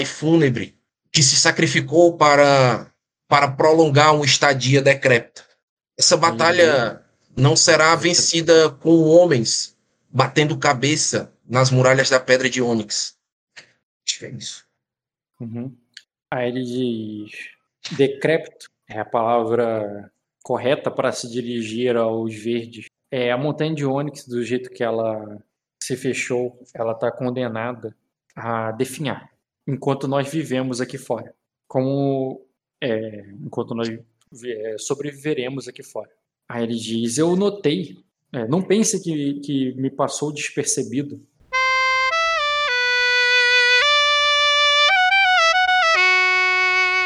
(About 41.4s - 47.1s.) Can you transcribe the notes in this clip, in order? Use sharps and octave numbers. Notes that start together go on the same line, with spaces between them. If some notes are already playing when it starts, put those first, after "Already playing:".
C5
E5
D5
B4
D5
G5
F#5
G5
F#5
E5
F#5
F#5
E5
F#4